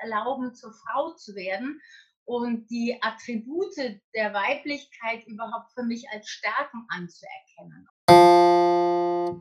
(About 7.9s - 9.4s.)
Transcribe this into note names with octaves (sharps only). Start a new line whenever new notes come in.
F3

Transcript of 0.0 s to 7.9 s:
erlauben, zur Frau zu werden und die Attribute der Weiblichkeit überhaupt für mich als Stärken anzuerkennen.